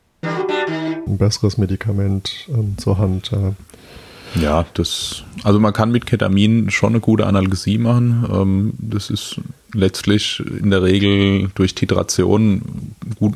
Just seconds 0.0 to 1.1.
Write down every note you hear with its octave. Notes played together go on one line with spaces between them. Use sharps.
D3 E3 G3
F#4 G4
G2 G3 D4
D#3
E4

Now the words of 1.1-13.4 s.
ein besseres Medikament ähm, zur Hand. Ja. Ja, das, also man kann mit Ketamin schon eine gute Analgesie machen. Ähm, das ist letztlich in der Regel durch Titration gut